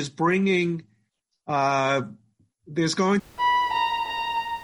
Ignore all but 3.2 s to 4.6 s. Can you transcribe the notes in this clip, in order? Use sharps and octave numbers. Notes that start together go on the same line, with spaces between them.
B5
A#5
A#5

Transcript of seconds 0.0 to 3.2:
is bringing. Uh, there's going